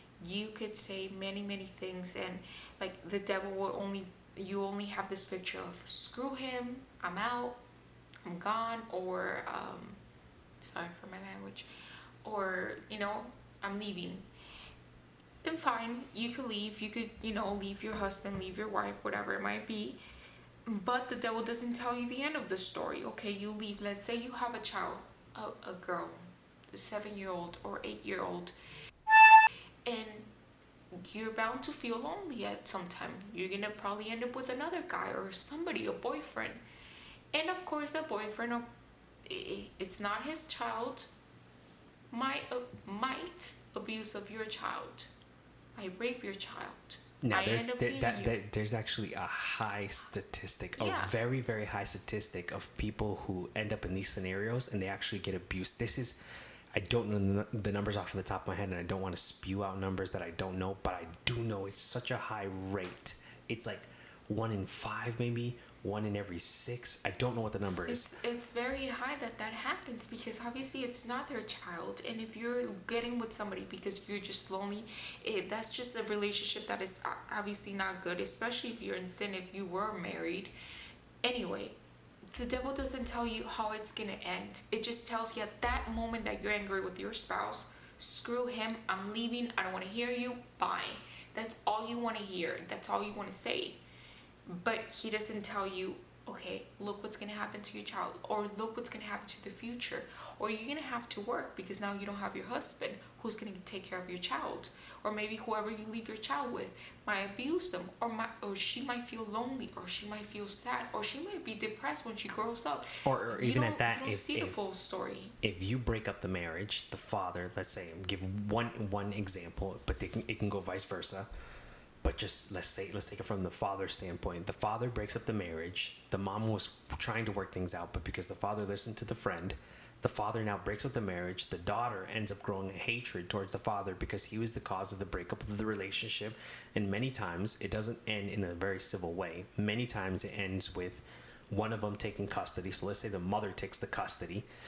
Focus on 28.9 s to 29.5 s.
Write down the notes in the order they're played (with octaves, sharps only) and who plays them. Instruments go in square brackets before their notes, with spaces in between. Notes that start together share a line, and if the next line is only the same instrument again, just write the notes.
[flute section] A5